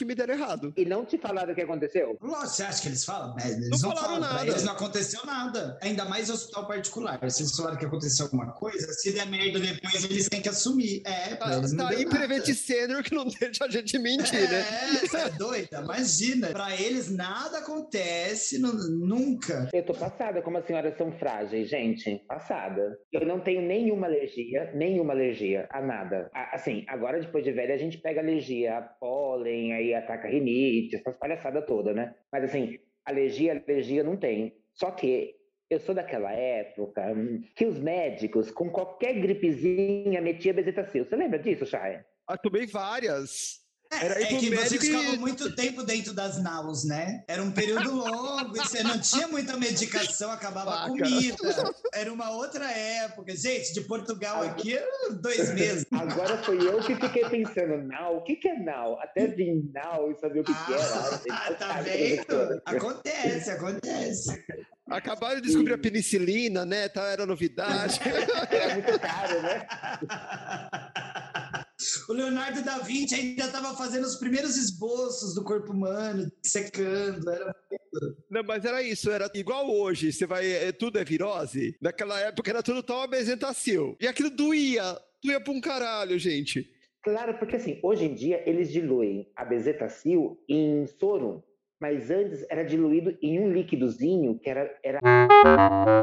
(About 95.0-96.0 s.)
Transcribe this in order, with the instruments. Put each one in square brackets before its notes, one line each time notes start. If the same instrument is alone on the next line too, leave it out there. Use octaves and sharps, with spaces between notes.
[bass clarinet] B2
G#4
D#2
G2
G2
A2